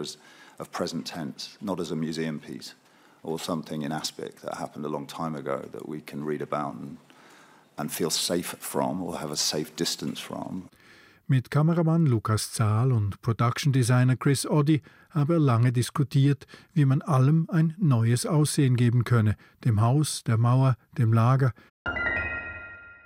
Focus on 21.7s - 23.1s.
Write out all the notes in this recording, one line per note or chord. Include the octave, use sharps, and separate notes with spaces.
F6
B6
A#6
D#7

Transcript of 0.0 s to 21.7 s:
as, of present tense, not as a museum piece or something in aspect that happened a long time ago that we can read about and, and feel safe from or have a safe distance from. Mit Kameramann Lukas Zahl und Production Designer Chris Oddy habe er lange diskutiert, wie man allem ein neues Aussehen geben könne, dem Haus, der Mauer, dem Lager,